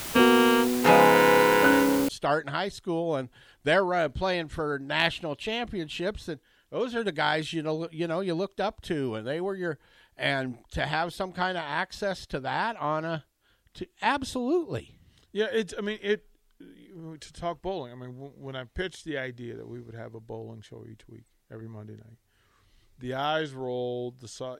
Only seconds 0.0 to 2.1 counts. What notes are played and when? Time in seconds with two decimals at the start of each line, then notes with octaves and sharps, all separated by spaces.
0.15 A#3 B3 F#4
0.84 G#2 C#3 F3 G#3 B4
1.62 C#4 F#6